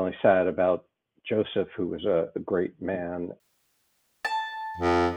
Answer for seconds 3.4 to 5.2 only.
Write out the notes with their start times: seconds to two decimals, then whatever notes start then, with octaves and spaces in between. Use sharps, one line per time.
4.25 A5
4.77 F2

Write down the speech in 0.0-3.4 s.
only sad about Joseph, who was a, a great man